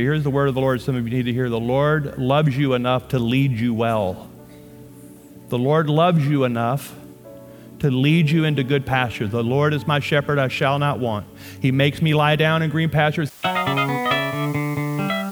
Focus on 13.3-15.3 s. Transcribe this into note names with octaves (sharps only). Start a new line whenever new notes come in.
F#3 E5 F#5
D#5 F5
C#3 D5 E5
D#5 F5
B3
D#5
C#3 D5 E5
D3
D3
D3
G3
E5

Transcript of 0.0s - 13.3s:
Here's the word of the Lord some of you need to hear. The Lord loves you enough to lead you well. The Lord loves you enough to lead you into good pastures. The Lord is my shepherd, I shall not want. He makes me lie down in green pastures.